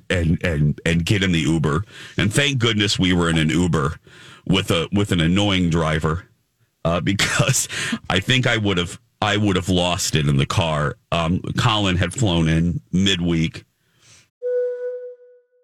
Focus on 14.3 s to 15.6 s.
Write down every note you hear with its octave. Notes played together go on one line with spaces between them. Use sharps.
B4